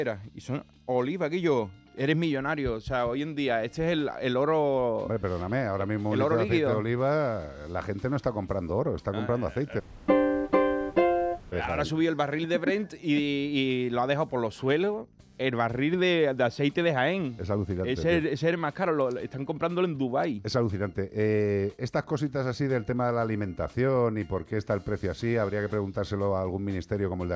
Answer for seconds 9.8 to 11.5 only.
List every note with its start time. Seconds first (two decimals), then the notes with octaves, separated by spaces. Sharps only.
10.08 D4 G4 C5
10.53 D4 G4 C5
10.96 F4 C5 F5